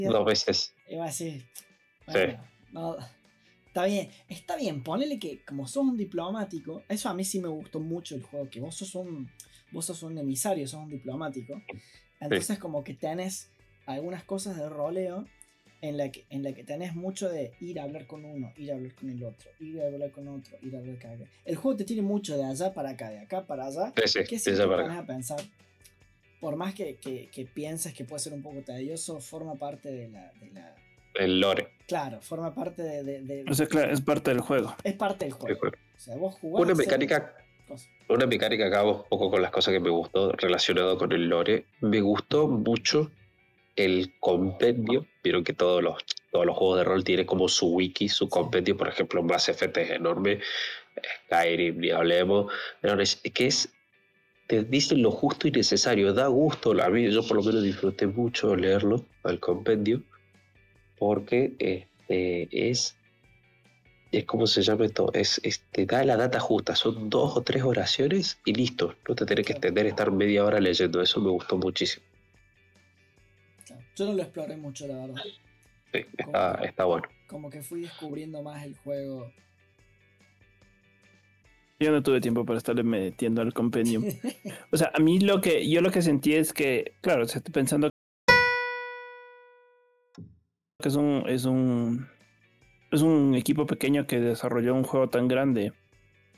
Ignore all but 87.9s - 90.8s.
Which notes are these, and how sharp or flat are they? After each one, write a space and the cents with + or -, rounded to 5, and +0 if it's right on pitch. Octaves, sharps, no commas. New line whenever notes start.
B4 -15